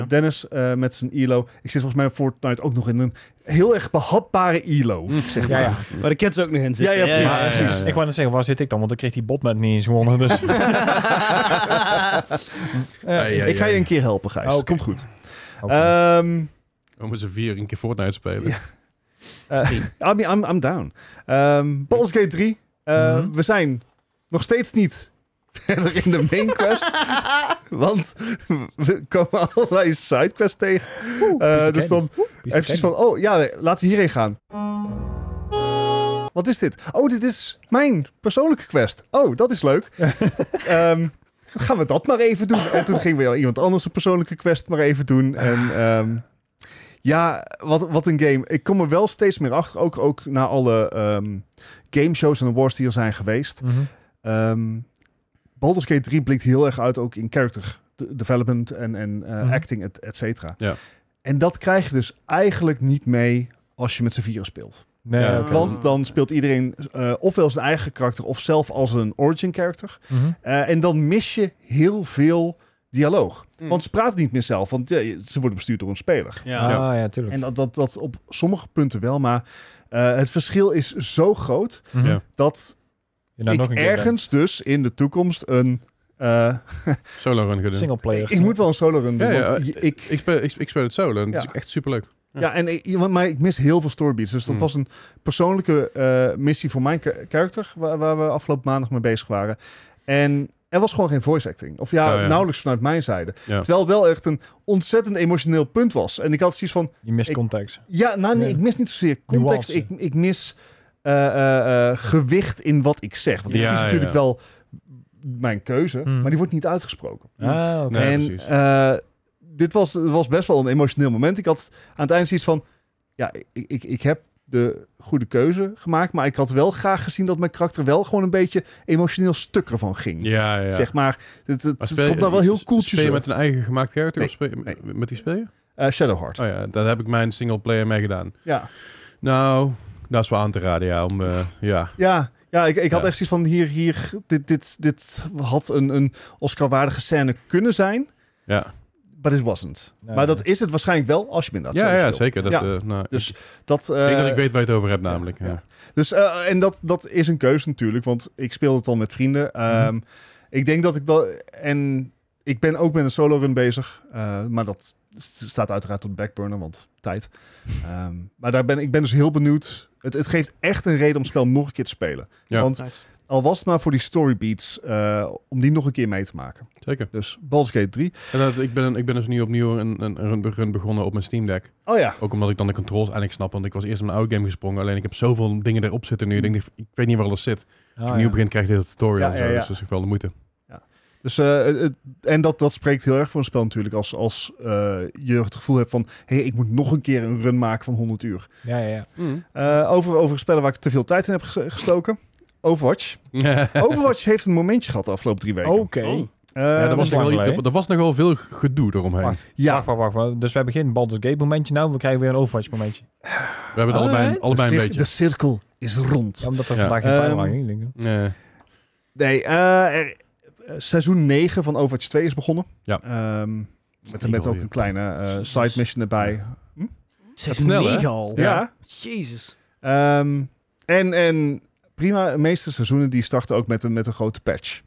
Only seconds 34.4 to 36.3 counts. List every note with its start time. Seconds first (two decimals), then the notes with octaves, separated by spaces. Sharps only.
34.52 G#3
34.88 B1 E2
35.52 B2 C#4 G#4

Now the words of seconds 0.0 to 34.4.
Dennis eh, met zijn Elo. Ik zit volgens mij in Fortnite ook nog in een heel erg behapbare Elo. Zeg Ja, maar. ja. Waar de kids ook nog in zitten. Ja, ja, precies, ja, ja, precies. ja. Ik wou net zeggen, waar zit ik dan? Want dan kreeg die botman niet eens gewonnen. Dus. Ja, ja, ik ga je ja. een keer helpen, Gijs. Oh. Komt goed. Oké. Ehm, We moeten vier een keer Fortnite spelen. Ja. I mean, I'm, I'm down. Ehm Baldur's Gate 3. Eh, Mhm. We zijn nog steeds niet verder in de main quest. want we komen allerlei sidequests tegen. Eh, piece of dus dan Even van, oh ja, nee, laten we hierheen gaan.